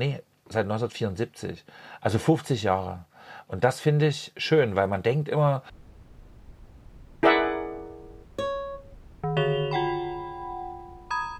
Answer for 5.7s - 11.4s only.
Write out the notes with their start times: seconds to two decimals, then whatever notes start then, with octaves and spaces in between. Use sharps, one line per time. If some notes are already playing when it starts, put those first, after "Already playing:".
7.23 E4 G#4 A#4 D5 E5 F#5
8.38 C#5
9.24 D#3
9.37 D3 F#4 G#4 C#5 F7 G7
9.71 F4 F#5 G5 B5
11.10 A#5 B5 D#6 G#6